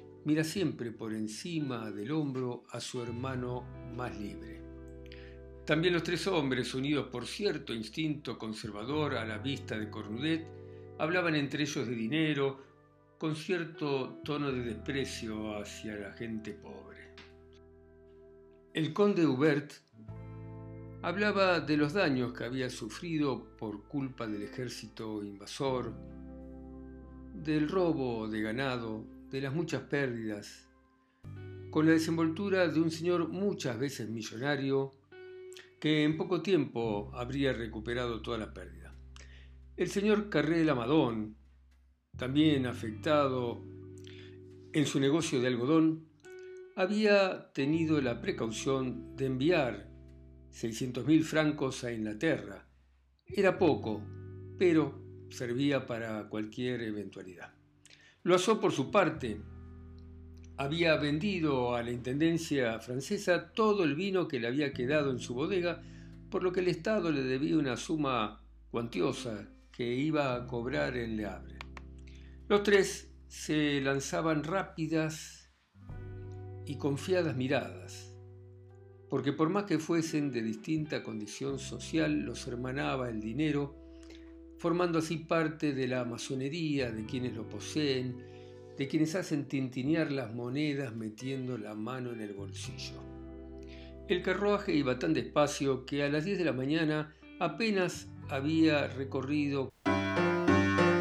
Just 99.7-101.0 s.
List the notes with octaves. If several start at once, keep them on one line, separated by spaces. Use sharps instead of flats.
G2 E4
F3
G2
F3